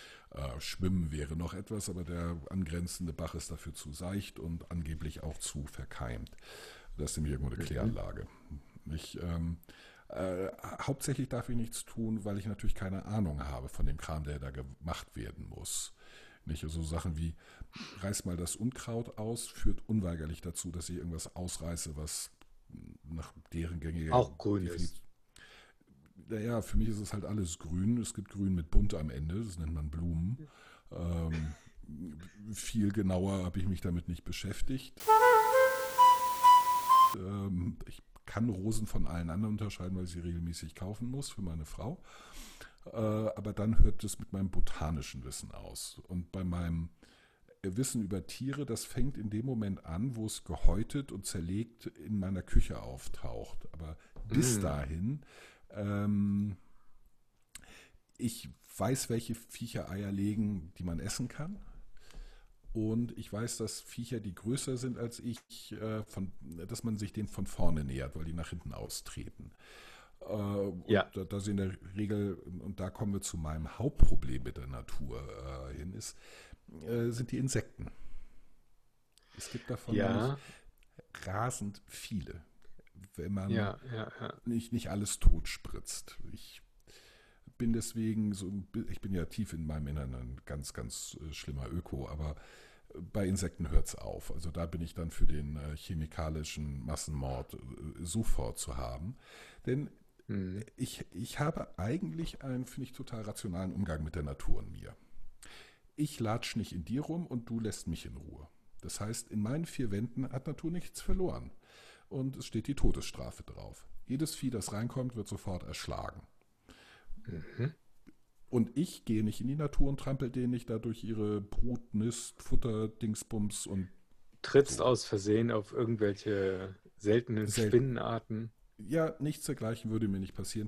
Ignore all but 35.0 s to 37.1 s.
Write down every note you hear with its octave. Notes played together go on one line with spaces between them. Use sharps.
A4
B4
A4
C5
B5
B5
C6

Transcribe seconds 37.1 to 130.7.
Ähm, ich kann Rosen von allen anderen unterscheiden, weil ich sie regelmäßig kaufen muss für meine Frau. Äh, aber dann hört es mit meinem botanischen Wissen aus. Und bei meinem Wissen über Tiere, das fängt in dem Moment an, wo es gehäutet und zerlegt in meiner Küche auftaucht. Aber bis mm. dahin, ähm, ich weiß, welche Viecher Eier legen, die man essen kann. Und ich weiß, dass Viecher, die größer sind als ich, äh, von, dass man sich denen von vorne nähert, weil die nach hinten austreten. Äh, ja. Da, da sie in der Regel, und da kommen wir zu meinem Hauptproblem mit der Natur äh, hin, ist, äh, sind die Insekten. Es gibt davon ja. rasend viele, wenn man ja, ja, Nicht, nicht alles tot spritzt. Ich bin deswegen so, ich bin ja tief in meinem Innern ein ganz, ganz äh, schlimmer Öko, aber bei Insekten hört es auf. Also da bin ich dann für den äh, chemikalischen Massenmord äh, sofort zu haben. Denn mhm. ich, ich habe eigentlich einen, finde ich, total rationalen Umgang mit der Natur in mir ich latsch nicht in dir rum und du lässt mich in Ruhe. Das heißt, in meinen vier Wänden hat Natur nichts verloren. Und es steht die Todesstrafe drauf. Jedes Vieh, das reinkommt, wird sofort erschlagen. Mhm. Und ich gehe nicht in die Natur und trampel denen nicht dadurch ihre Brut, Nist, Futter, Dingsbums und Trittst aus Versehen auf irgendwelche seltenen Selten. Spinnenarten. Ja, nichts dergleichen würde mir nicht passieren.